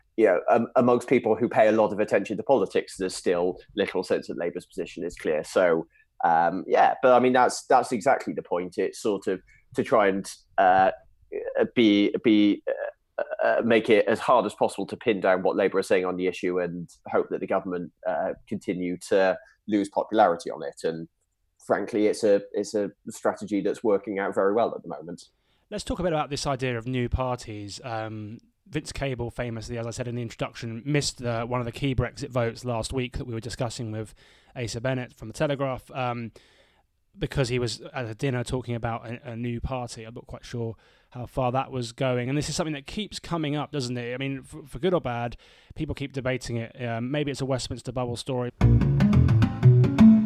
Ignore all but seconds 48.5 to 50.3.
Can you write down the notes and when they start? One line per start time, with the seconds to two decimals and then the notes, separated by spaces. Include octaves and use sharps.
48.61 A#1
48.81 C#2
49.00 G#3
49.13 E1
49.28 A2
49.42 C4
49.63 B2
49.84 C#4
49.98 A3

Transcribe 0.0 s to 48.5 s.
you know, um, amongst people who pay a lot of attention to politics, there's still little sense that Labour's position is clear. So, um, yeah, but I mean, that's that's exactly the point. It's sort of to try and uh, be be uh, uh, make it as hard as possible to pin down what Labour are saying on the issue and hope that the government uh, continue to lose popularity on it. And frankly, it's a it's a strategy that's working out very well at the moment. Let's talk a bit about this idea of new parties. Um, Vince Cable, famously, as I said in the introduction, missed the, one of the key Brexit votes last week that we were discussing with Asa Bennett from the Telegraph. Um, because he was at a dinner talking about a, a, new party. I'm not quite sure how far that was going. And this is something that keeps coming up, doesn't it? I mean, for, for good or bad, people keep debating it. Um, maybe it's a Westminster bubble story,